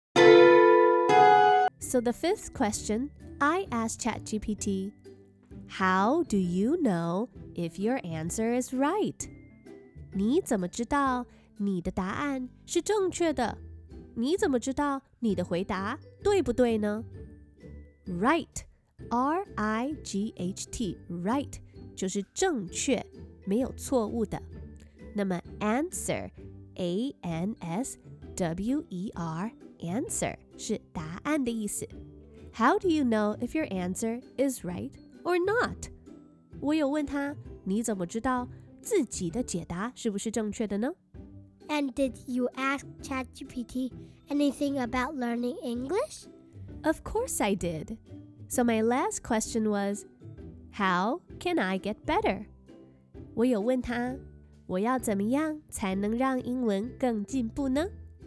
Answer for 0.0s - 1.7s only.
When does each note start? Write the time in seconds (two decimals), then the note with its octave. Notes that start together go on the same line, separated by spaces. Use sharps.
0.16 F4 A4 B4
1.09 G#4 F#5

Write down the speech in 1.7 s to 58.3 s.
So the fifth question, I asked ChatGPT, How do you know if your answer is right? 你怎么知道你的答案是正确的？你怎么知道你的回答对不对呢？Right, R I G H T, right 就是正确，没有错误的。那么 answer, A N S W E R, answer 是答案的意思。How do you know if your answer is right or not？我有问他，你怎么知道自己的解答是不是正确的呢？And did you ask ChatGPT anything about learning English? Of course I did. So my last question was, How can I get better? 我有问他，我要怎么样才能让英文更进步呢？